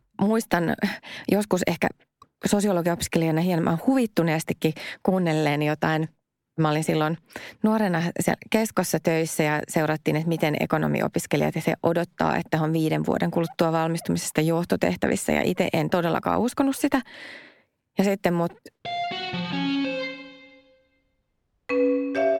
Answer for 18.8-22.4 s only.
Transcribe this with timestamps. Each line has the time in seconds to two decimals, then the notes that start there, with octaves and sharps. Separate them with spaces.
18.86 F5
19.12 F#4
19.33 F3
19.53 C#4
19.84 C5
21.69 C#4 B4
22.15 G4 C#5 E5 F5